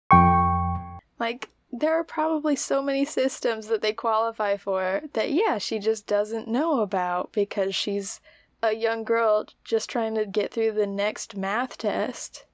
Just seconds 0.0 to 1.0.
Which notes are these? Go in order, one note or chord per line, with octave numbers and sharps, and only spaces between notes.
F2 G5 C#6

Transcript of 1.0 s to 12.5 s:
Like there are probably so many systems that they qualify for that yeah, she just doesn't know about because she's a young girl just trying to get through the next math test.